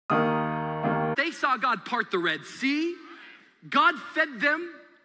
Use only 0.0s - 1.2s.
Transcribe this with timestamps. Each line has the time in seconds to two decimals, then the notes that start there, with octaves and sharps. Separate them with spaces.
0.10 D#2 D#3 A#3 D#6
0.83 D#2 D#3 A#3